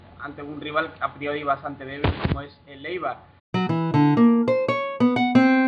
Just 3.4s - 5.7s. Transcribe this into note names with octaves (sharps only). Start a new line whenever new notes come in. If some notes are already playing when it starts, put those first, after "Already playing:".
F#3
E3
D3
A#3
C5
C#5
B3
F#5
C4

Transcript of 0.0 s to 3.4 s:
ante un rival a priori bastante débil como es el Eibar.